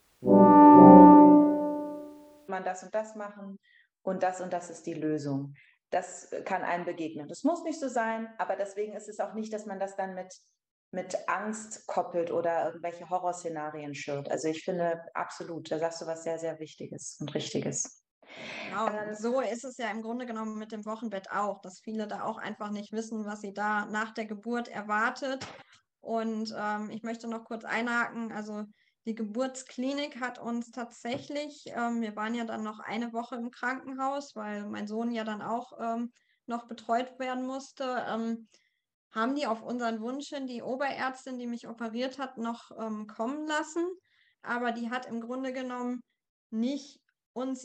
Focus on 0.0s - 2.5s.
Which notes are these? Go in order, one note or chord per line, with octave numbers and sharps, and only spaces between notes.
B1 B2 G3 D4
C2 C3 F#3